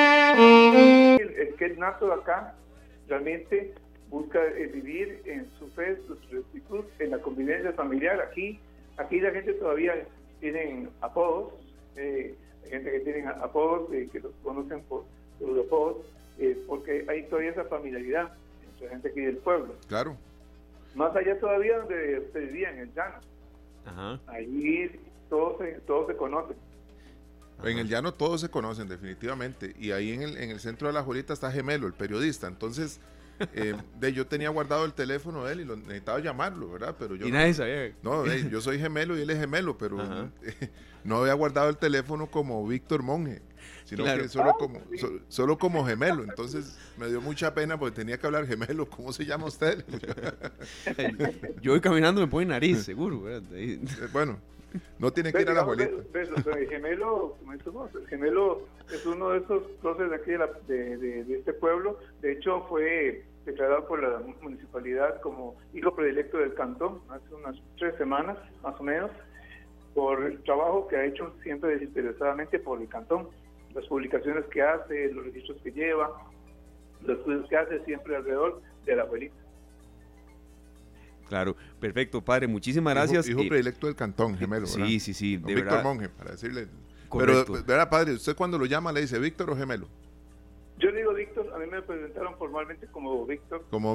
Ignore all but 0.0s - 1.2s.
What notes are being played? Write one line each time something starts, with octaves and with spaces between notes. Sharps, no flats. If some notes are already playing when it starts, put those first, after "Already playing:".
Already playing: D4
A#3
C4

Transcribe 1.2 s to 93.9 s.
el, que es nato de acá, realmente busca eh, vivir en su fe, su rectitud, en la convivencia familiar. Aquí, aquí la gente todavía tiene apodos, eh, gente que tiene apodos, eh, que los conocen por, los apodos, porque hay todavía esa familiaridad entre la gente aquí del pueblo. Claro. Más allá todavía donde se vivía, en el llano. Allí todos se, todos se conocen. En el llano todos se conocen definitivamente. Y ahí en el, en el centro de la Juelita está Gemelo, el periodista. Entonces, eh, de, yo tenía guardado el teléfono de él y lo necesitaba llamarlo, ¿verdad? Pero yo y no, nadie sabía. No, yo soy gemelo y él es gemelo, pero no había guardado el teléfono como Víctor Monge, sino que solo como, solo como gemelo. Entonces me dio mucha pena porque tenía que hablar gemelo. ¿Cómo se llama usted? yo voy caminando me pone nariz, seguro. Eh, bueno, no tiene que ir a la abuelita. El gemelo, el gemelo es uno de esos próceres de aquí de, de, este pueblo. De hecho, fue declarado por la municipalidad como hijo predilecto del cantón hace unas tres semanas, más o menos, por el trabajo que ha hecho siempre desinteresadamente por el cantón. Las publicaciones que hace, los registros que lleva, los estudios que hace siempre alrededor de la abuelita. Claro, perfecto, padre. Muchísimas gracias. Hijo, predilecto del cantón, gemelo. ¿verdad? Sí, sí, sí. de Víctor Monge, para decirle. Pero, ¿verdad, padre? ¿Usted cuando lo llama le dice Víctor o gemelo? Yo le digo Víctor, mí me presentaron formalmente como Víctor. Como